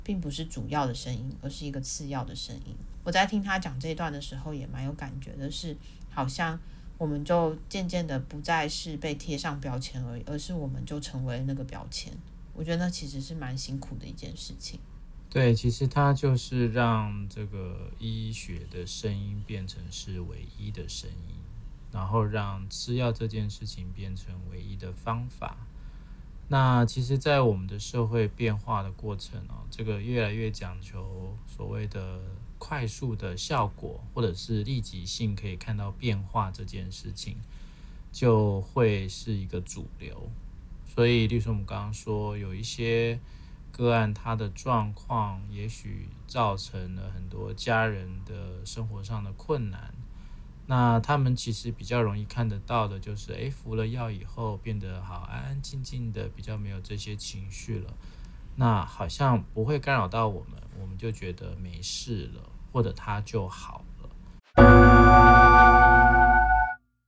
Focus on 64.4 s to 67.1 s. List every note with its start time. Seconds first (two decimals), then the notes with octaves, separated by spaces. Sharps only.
64.58 G#1 A#2 B3 C#5 F#5 A5 D6 F#6